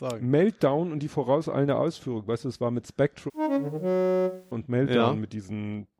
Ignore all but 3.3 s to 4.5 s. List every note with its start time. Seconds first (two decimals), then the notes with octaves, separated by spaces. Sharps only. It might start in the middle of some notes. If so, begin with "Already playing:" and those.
3.37 D#4
3.48 C#4
3.58 D3
3.69 D#3
3.80 F#3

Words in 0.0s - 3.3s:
sagen. Meltdown und die vorauseilende Ausführung. Weißt du, es war mit Spectre